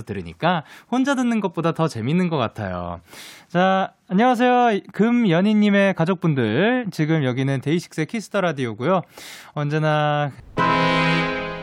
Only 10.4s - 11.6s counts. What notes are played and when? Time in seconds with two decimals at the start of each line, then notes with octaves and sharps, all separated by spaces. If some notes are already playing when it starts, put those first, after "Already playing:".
10.58 E3 G#3 C4 E4 B4 C5